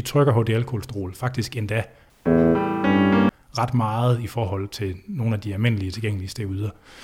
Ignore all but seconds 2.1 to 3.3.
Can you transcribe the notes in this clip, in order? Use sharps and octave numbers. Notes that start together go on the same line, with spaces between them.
E2 A2
G3
G2 C#4
A#3